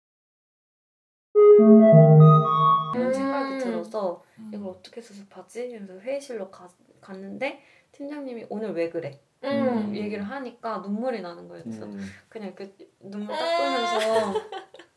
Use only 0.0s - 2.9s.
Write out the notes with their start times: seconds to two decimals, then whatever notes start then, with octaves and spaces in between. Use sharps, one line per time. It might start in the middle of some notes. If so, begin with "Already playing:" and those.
1.35 G#4
1.58 A3
1.80 E5
1.92 D#3
2.20 D#6
2.44 C#6